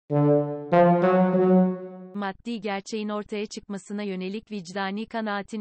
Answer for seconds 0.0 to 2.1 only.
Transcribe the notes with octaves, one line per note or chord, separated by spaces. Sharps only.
D3
F3
F#3
F#3